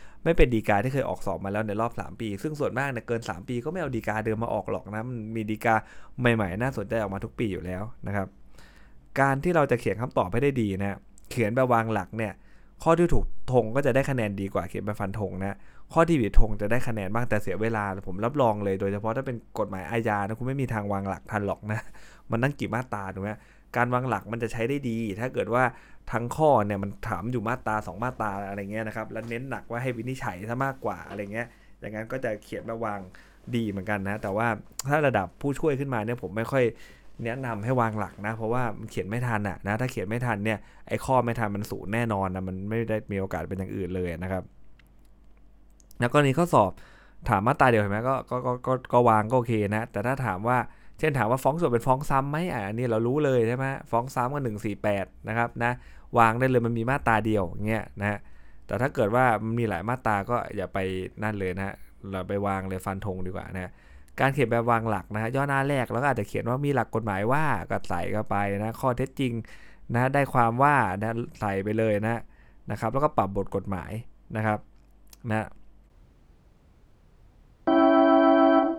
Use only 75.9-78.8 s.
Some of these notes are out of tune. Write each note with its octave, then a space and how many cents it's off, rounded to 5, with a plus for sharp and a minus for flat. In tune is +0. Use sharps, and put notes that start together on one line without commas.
C#4 +0 E4 +0 G5 -20